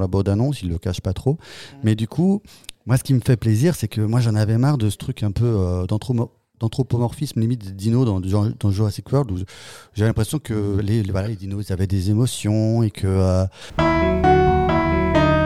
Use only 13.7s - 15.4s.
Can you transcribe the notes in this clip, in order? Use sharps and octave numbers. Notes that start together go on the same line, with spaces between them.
D#2 E4
F#3
D3 F#4
D#2
D#2 E4
F#3
D3 D#4